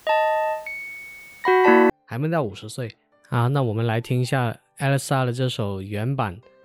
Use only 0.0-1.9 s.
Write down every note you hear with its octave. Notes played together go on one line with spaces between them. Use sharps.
D#5 A5
C#7
F#4 F#5 B5 A#6
A#3 E4 F#4 D5 A5 B6